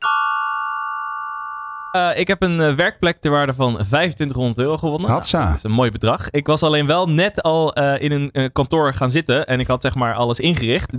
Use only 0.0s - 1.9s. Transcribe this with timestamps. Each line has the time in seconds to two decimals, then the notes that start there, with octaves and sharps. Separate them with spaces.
0.02 A5 C#6 D6 F6 F#6 F7